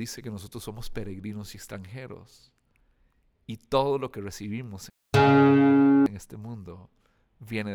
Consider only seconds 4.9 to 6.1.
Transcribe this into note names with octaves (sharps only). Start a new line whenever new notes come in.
C#3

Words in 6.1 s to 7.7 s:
en este mundo viene